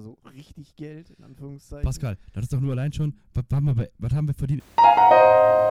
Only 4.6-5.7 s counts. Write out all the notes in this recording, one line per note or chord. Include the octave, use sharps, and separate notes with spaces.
A#5
F5 G#5
F#5 A#5
C5 D#5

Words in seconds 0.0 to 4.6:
so, richtig Geld, in Anführungszeichen. Pascal, das ist doch nur allein schon, was haben wir, bei, was haben wir verdient